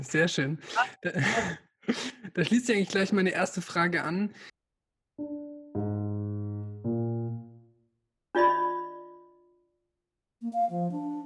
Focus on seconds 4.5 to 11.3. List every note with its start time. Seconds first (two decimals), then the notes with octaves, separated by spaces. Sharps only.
5.18 D4
5.75 G#2
6.84 A#2
8.35 D4 F4 D5 D#5 B5
10.42 A#3
10.53 F5
10.70 F3
10.91 D4